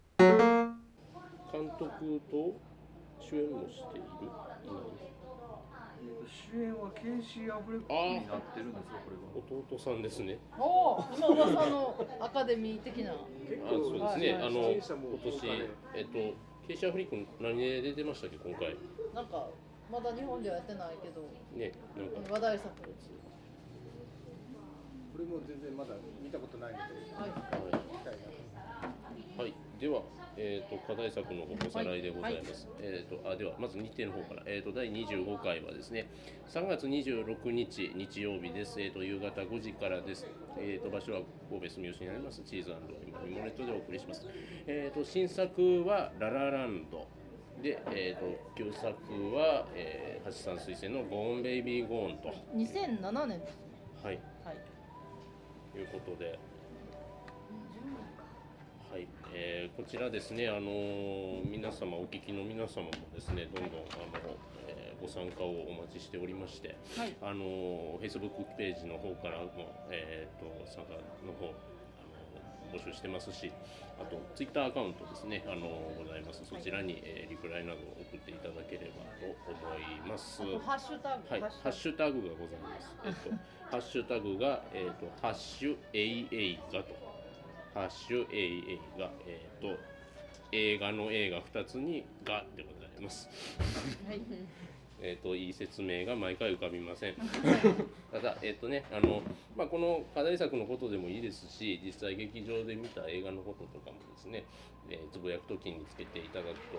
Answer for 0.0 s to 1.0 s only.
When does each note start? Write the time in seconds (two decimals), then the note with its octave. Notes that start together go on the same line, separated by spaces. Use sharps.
0.19 F#3
0.29 A3
0.39 A#3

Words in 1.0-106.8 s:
監督と主演もしている？いないえーと主演はケイシー・アフレックになってるんですよこれは。弟さんですね。おお、今噂のアカデミー的な。結あ、そうですね。はいあの今年えっとケイシャーフリック何で出てましたっけ今回。なんか、まだ日本ではやってないけど。ね、なんか話題作。これも全然まだ見たことないのではい。は。見たいないはい、では、えー、と課題作の方おさらいでございます。えー、とあではまず日程の方から、えー、と第25回はですね 3月26日日曜日です、えー、と夕方5時からです、えー、と場所は神戸住吉にありますチーズ今ミモレットでお送りします。えー、と新作はララランドで、えー、と旧作 は、えー、橋さん推薦のゴーンベイビーゴーンと、2007年です。はい、はい。いうことで。はい、えーこちらですね、あのー皆様、お聞きの皆様もですね、どんどんあの、えーご参加をお待ちしておりまして、はい。あのー、Facebook ページの方からも、えー、と参加の方、あの募集してますしあとツイッターアカウントですねあのございますそちらに、えーリプライなどを送っていただければと思います。ハッシュタグ、はい、ハッシュタグがございます。えっと、ハッシュタグが、えっと、ハッシュ AA がと、ハッシュ AA が、えっと、映画の映画2つにがでございます。はいえっと、いい説明が毎回浮かびません。ただ、えっとね、あの、まあ、この課題作のことでもいいですし、実際劇場で見た映画のこととかもですね。えーつぶやくときにつけていただくと、